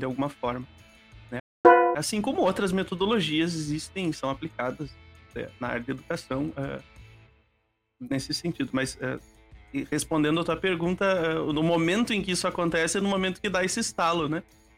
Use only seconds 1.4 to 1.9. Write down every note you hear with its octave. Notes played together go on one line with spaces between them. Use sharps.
F4 B4